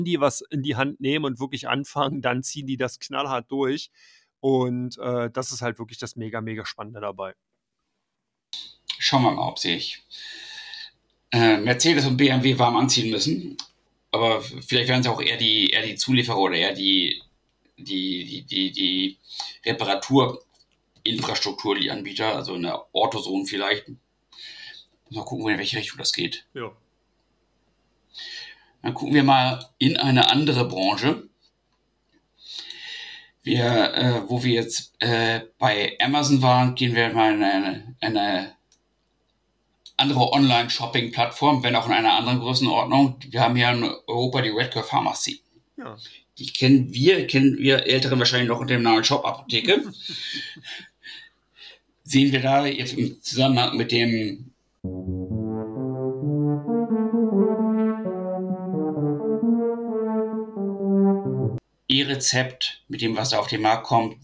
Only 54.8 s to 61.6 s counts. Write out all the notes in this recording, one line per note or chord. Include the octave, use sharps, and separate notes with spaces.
F#2
F#2
A2
C3
D3
A#3
A3
A#3
A3
G3
A3
A3
F#3
F#3
D#3
D3
A3
A#3
A3
A3
G3
G3
C3
A2